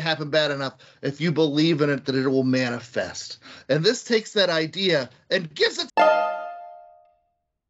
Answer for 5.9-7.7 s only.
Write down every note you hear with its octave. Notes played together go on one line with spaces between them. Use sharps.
D#5 F5 A5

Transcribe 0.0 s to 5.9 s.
happen bad enough, if you believe in it, that it will manifest. And this takes that idea and gives it